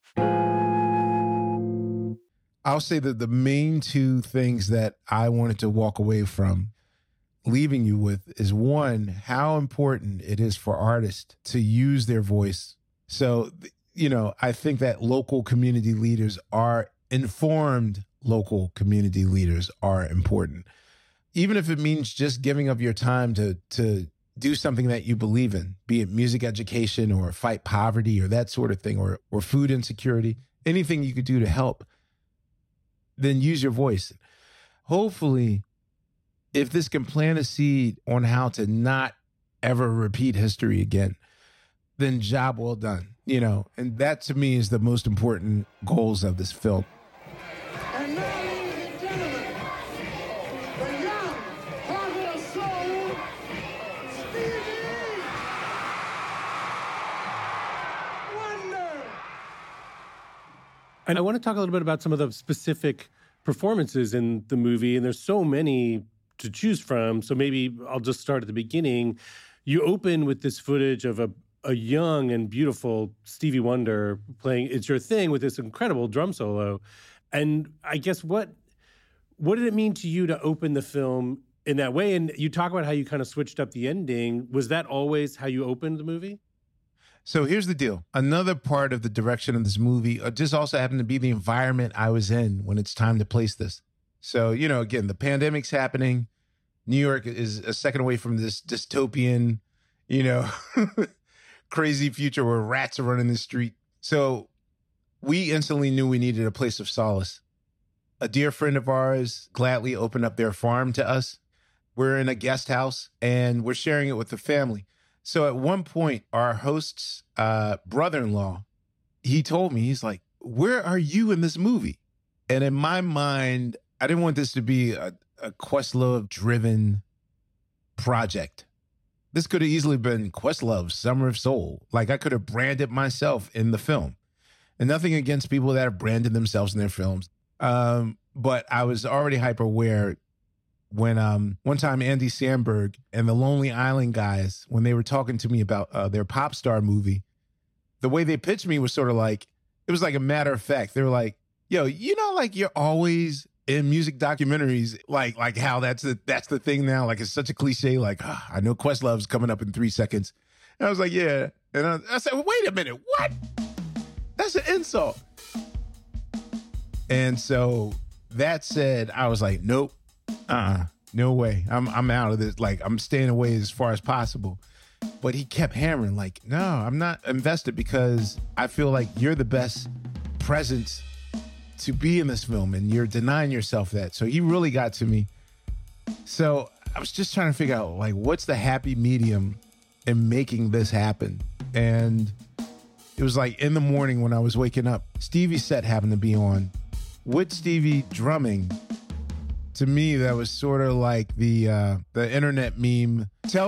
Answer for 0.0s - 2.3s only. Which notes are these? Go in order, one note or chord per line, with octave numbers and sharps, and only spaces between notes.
A2 F3 G#3 A3 B4 G#5